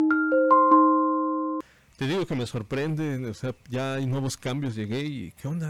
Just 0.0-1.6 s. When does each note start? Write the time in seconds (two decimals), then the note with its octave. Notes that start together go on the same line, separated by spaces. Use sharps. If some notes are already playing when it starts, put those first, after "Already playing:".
Already playing: D#4
0.11 F6
0.32 C5
0.51 C6
0.71 D#4 C6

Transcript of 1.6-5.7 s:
Te digo que me sorprende, o sea, ya hay nuevos cambios, llegué y ¿qué onda?